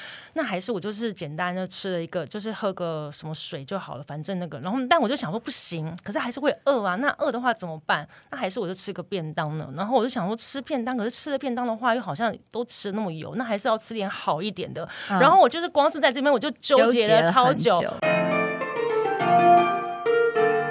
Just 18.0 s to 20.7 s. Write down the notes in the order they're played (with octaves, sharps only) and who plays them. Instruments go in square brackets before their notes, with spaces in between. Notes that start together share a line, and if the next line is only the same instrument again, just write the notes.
[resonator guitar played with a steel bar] A2 F3 A3 C4 D#4 D#5
D5
C5
A#4
A4
G4
C3 F3 A#3 F4
F4
G4
A#4
D3 G3 A#3 A4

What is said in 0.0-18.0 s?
那还是我就是简单的吃了一个，就是喝个什么水就好了，反正那个。然后，但我就想说不行，可是还是会饿啊。那饿的话怎么办？那还是我就吃个便当呢。然后我就想说吃便当，可是吃了便当的话，又好像都吃那么油，那还是要吃点好一点的。嗯、然后我就是光是在这边我就纠结了超久。